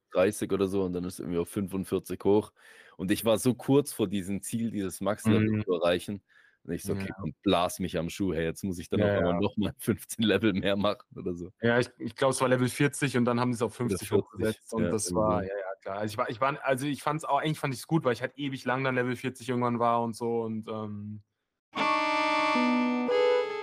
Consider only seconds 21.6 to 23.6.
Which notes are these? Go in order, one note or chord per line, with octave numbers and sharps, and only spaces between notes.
D4 D#4 C#6
B3
G#4 A4 B4